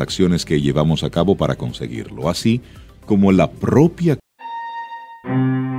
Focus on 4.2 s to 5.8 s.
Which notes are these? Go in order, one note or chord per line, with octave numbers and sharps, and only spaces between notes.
A#5
C3